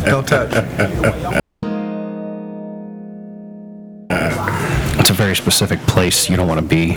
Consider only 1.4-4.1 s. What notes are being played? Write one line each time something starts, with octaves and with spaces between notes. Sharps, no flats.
F3 G#3 A#3 B3 D#4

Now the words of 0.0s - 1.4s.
Don't touch.